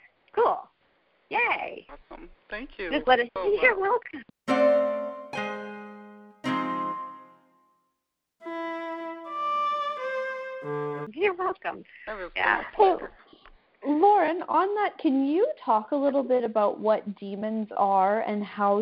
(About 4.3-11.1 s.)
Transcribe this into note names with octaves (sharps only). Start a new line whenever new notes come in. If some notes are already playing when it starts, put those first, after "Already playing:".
A3 C4 C#4 C5 D5 F#5
G#3 C5 G#5
F3 G#3 C4 D#4
E4
D5
C5
D3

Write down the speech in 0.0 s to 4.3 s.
Cool. Yay. Awesome. Thank you. Just let it. so You're much. welcome.